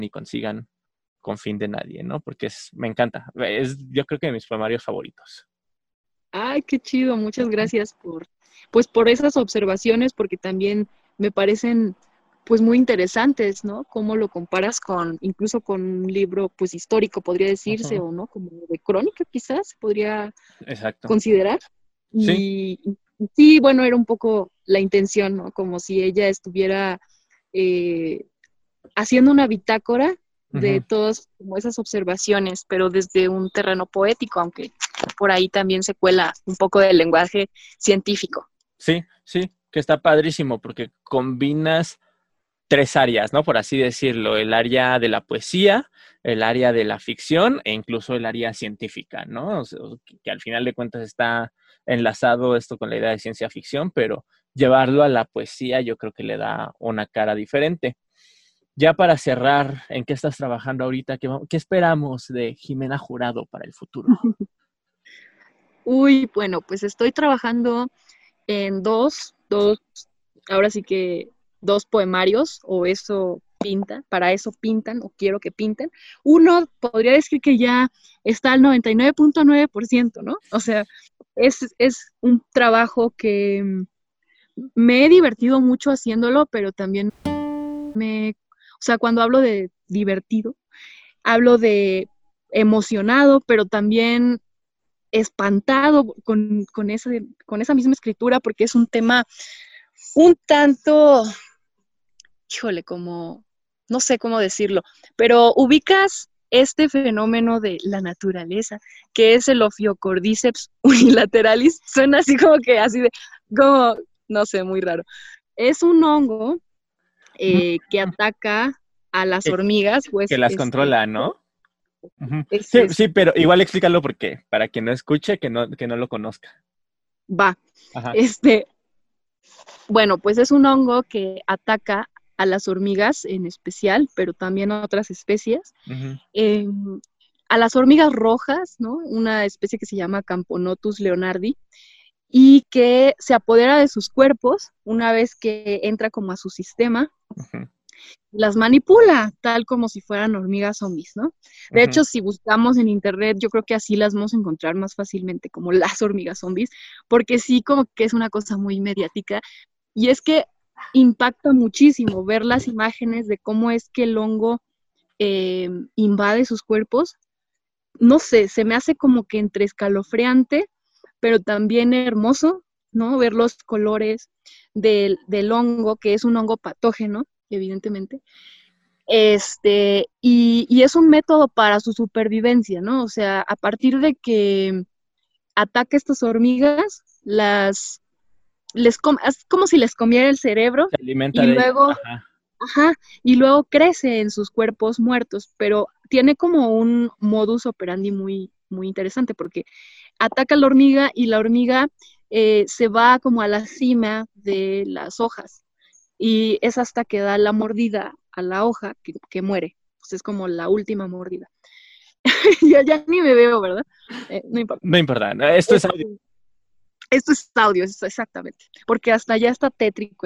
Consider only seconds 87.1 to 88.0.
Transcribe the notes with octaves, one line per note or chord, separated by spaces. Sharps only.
D4